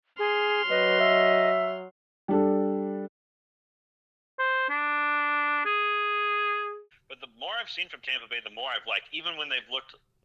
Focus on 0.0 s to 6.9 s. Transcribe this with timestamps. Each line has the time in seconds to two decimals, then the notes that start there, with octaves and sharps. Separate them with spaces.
0.19 G#4 C6 F6
0.70 F#3 B4 D#5
1.00 E5
2.28 G3 D4 A4
4.39 C5
4.69 D4
5.66 G#4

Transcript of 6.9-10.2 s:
But the more I've seen from Tampa Bay, the more I've liked. Even when they've looked